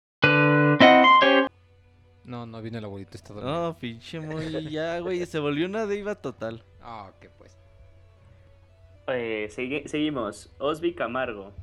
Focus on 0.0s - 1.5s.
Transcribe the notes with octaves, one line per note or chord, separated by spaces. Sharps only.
D3 B4
C4 E4 D#5 F#5
C6
C#4 G4 C5 C#5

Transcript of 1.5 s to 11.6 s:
No, no vino el abuelito, está dormido. No, pinche muy ya, güey, se volvió una diva total. Ah, que pues. Eh, segui- seguimos. Osby Camargo.